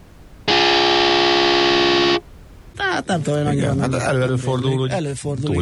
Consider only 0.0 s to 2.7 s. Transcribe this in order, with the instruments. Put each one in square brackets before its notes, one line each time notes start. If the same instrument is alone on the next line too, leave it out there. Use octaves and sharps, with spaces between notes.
[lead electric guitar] F4 G#4